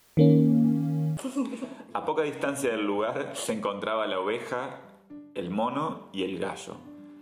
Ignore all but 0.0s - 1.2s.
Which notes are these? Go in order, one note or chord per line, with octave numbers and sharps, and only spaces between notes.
D#3 A#3 C#4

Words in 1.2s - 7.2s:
A poca distancia del lugar se encontraba la oveja, el mono y el gallo,